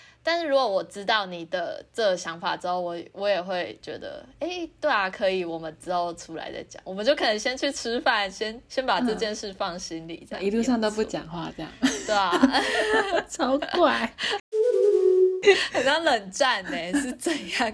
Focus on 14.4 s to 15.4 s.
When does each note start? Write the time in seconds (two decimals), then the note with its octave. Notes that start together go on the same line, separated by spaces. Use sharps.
14.53 A4
14.63 B4
14.72 G4
14.82 G#4
14.92 F#4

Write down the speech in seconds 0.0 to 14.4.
但是如果我知道你的这想法之后，我我也会觉得，哎，对啊，可以，我们之后出来再讲，我们就可能先去吃饭，先先把这件事放心里，这样。一路上都不讲话，这样。对啊，超怪。